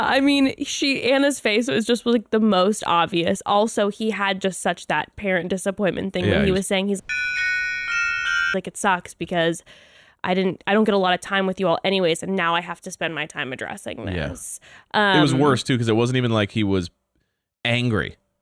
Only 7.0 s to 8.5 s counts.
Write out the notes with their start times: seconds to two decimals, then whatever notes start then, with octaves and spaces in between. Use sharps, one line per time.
7.09 F#6 A6 D7 D#7
7.34 F#6 A#6 C#7 D#7
7.88 F6 A#6 E7
8.25 F6 G6 F#7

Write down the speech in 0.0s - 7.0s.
I mean, she Anna's face was just like the most obvious. Also, he had just such that parent disappointment thing Yeah, when he was- saying he's